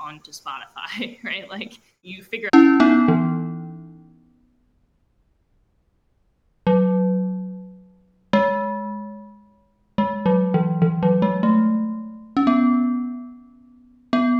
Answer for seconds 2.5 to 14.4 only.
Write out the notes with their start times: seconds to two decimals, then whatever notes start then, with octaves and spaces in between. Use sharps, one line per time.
2.53 C#4 E4
2.80 B3 D#4
3.08 E3
6.67 F#3
8.33 G#3
9.98 G#3
10.26 F#3
10.54 E3
10.82 E3
11.03 F#3
11.22 G#3
11.43 A3
12.37 C#4
12.47 B3
14.13 B3